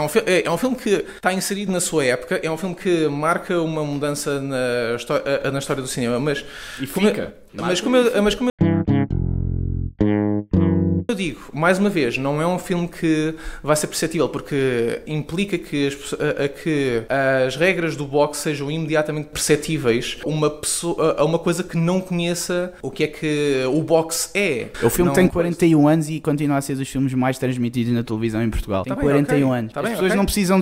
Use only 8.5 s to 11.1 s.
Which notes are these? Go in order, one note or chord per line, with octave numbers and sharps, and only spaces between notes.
G2 E3
G#2 C#3
F1
G#2
F#2 E3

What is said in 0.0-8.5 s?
um, fi- é, é um filme que está inserido na sua época, é um filme que marca uma mudança na, eh, na história do cinema, mas E como fica. Mas, como eu, mas como